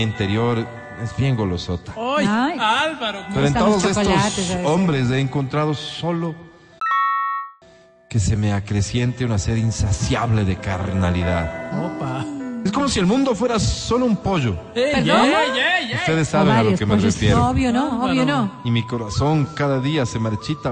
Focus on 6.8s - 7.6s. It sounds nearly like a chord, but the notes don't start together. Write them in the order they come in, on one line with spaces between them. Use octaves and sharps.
E6 A#6 C#6